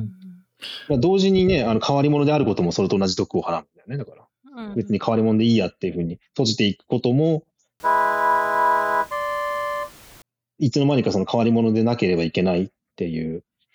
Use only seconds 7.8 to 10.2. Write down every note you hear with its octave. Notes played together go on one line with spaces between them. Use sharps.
G#3 E4 B4
D5 C6